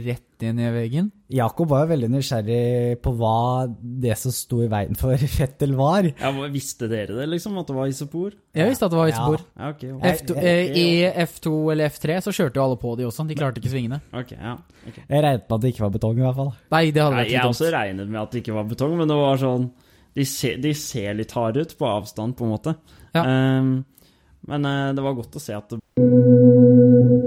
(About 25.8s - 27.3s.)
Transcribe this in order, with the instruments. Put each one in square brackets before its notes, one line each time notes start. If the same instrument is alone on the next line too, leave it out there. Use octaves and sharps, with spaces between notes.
[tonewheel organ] B2 B3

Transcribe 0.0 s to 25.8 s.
rett inn i veggen. Jakob var jo veldig nysgjerrig på hva det som sto i veien for Fettel var. Ja, Visste dere det, liksom? At det var isopor? Jeg visste at det var isopor. Ja, ok. F2, eh, I F2 eller F3 så kjørte jo alle på de også, de klarte ikke svingene. Ok, ja. Jeg regnet med at det ikke var betong, i hvert fall. Nei, det hadde Nei, vært jeg også regnet med at det ikke var betong, men det var sånn De ser, de ser litt harde ut på avstand, på en måte. Ja. Um, men uh, det var godt å se at det